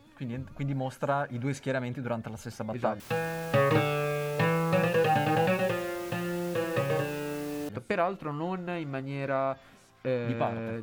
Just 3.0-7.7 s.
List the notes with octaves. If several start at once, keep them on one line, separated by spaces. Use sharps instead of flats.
E3
C#3
D#3
D3
E3
F#3
F3
E3
D#3
D3
D#3
E3
F#3
F#3
F3
F3
E3
C#3
D#3
D3